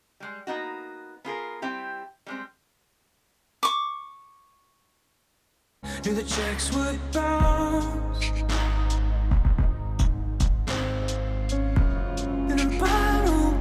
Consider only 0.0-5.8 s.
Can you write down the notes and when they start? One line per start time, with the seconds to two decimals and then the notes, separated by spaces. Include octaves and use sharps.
0.20 G3 G#3
0.47 A#3 B3 D#4 F#4
1.24 B3 F4 G#4 A#4
1.62 G3 C4 E4 G4
2.26 G3 G#3 C4
3.63 C#6 D6